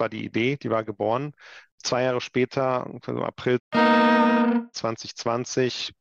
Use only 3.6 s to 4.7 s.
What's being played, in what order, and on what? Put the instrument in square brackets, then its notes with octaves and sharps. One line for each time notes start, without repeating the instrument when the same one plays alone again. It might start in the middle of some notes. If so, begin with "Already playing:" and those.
[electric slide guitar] A#3 B3 [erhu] D#4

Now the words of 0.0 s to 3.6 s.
war die Idee, die war geboren. Zwei Jahre später, im April